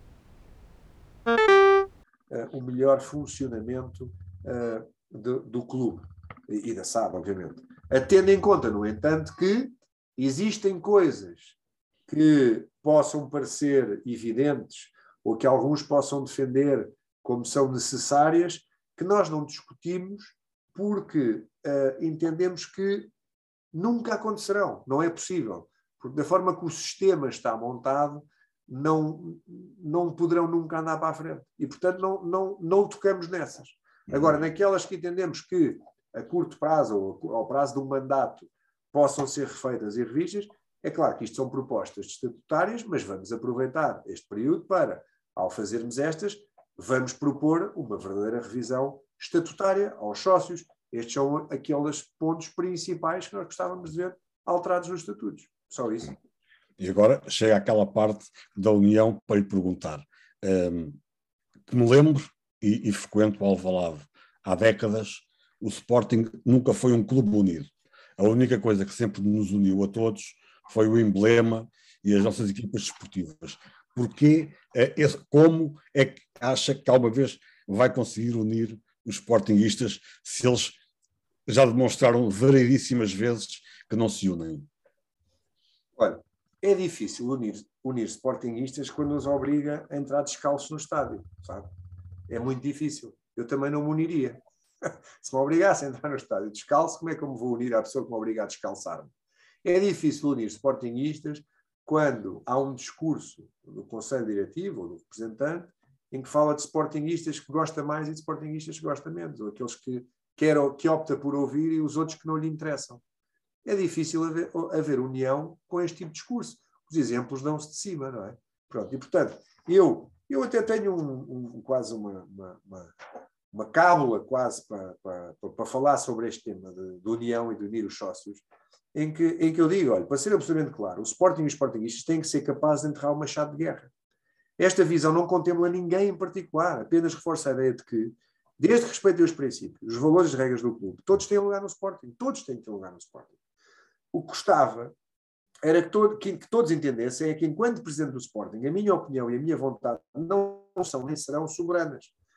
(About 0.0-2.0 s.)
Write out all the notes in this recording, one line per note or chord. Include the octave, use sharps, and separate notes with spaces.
A#3
A4
G4